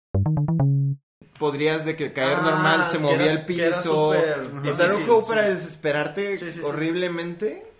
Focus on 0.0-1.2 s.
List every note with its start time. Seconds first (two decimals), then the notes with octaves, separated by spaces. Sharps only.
0.15 G2
0.26 D#3
0.37 D3
0.48 E3
0.60 C#3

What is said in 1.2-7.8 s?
podrías de que caer Ah, normal, se movía era- el era piso. Y era un juego sí. para desesperarte Sí, sí, sí. horriblemente.